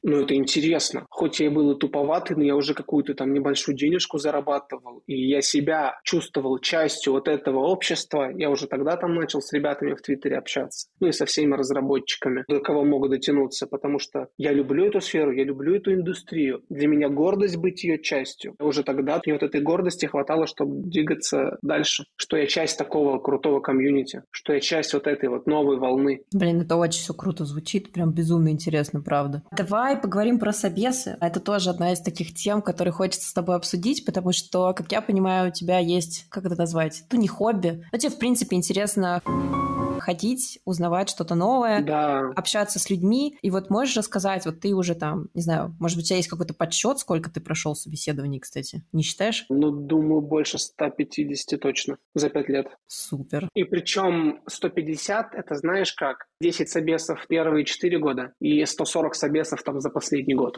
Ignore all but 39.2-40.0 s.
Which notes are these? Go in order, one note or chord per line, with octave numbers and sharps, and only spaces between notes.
F2 C#3 F3 C6
C#6
A#2 F#3 C#4 F4 C6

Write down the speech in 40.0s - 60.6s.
ходить, узнавать что-то новое, да. общаться с людьми. И вот можешь рассказать, вот ты уже там, не знаю, может быть, у тебя есть какой-то подсчет, сколько ты прошел собеседований, кстати? Не считаешь? Ну, думаю, больше 150 точно за пять лет. Супер. И причем 150, это знаешь как? 10 собесов первые 4 года и 140 собесов там за последний год.